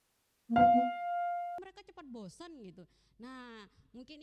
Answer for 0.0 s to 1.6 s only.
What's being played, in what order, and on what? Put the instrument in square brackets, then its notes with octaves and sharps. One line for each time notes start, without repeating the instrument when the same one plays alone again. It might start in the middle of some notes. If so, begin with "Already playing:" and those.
[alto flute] A#3
[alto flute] B3 [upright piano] F5
[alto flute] B3